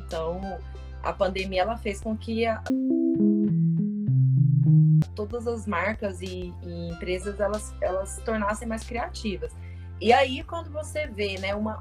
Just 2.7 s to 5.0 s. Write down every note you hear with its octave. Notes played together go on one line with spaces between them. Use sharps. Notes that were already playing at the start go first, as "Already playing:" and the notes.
Already playing: C4
E4
G#3
E3
G#3
C3
D#3
D#3